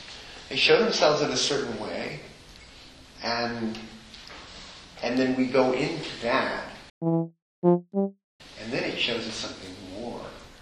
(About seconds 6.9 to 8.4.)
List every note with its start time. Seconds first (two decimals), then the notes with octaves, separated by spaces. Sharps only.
7.02 E3
7.64 F3
7.95 G3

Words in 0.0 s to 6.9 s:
They show themselves in a certain way, and, and then we go into that,